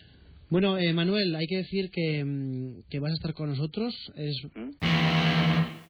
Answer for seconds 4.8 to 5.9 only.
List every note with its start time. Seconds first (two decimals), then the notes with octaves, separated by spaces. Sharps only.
4.83 D#2 E3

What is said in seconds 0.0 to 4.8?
Bueno, eh, Manuel, hay que decir que, mm, que vas a estar con nosotros, eres ¿Mm?